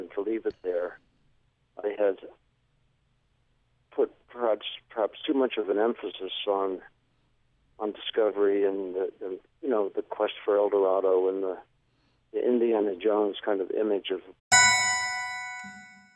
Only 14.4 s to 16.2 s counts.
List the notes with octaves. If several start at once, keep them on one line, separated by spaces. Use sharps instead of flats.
F#5 B5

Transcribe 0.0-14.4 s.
and to leave it there, I had put perhaps perhaps too much of an emphasis on on discovery and the, the you know the quest for El Dorado and the the Indiana Jones kind of image of